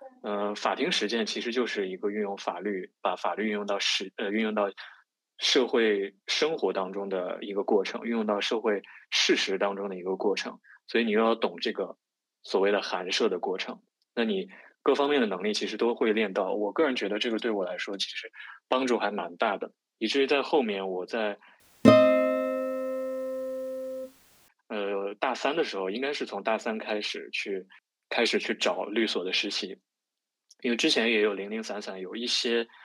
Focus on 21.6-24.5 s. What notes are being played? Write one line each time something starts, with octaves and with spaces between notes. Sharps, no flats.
C4 C5 D#5